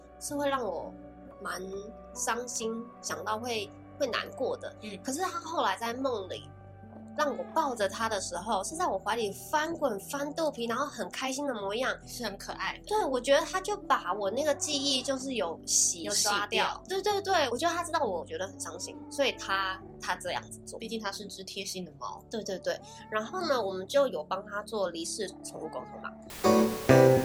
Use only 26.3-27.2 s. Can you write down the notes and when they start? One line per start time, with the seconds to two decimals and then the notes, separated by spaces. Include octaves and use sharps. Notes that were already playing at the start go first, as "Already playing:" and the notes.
26.44 A2 F#3 B3 D4 F#4
26.89 C3 E3 B3 D4 G4